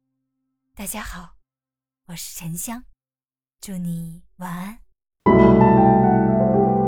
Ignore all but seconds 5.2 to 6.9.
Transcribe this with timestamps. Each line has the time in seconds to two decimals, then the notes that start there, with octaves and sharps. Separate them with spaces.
5.26 C2 B2 F#3 A3 E4 B5
5.44 B5
5.61 A5
5.77 G5
6.03 F#5
6.28 E5
6.40 C5
6.53 G4
6.66 B4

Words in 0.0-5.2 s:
大家好，我是沉香，祝你晚安，